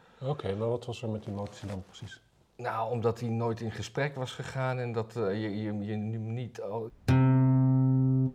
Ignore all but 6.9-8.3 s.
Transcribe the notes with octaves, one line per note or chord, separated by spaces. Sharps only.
C3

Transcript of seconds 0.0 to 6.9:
Oké, maar wat was er met die motie dan precies? Nou, omdat hij nooit in gesprek was gegaan en dat eh, je, je, niet al,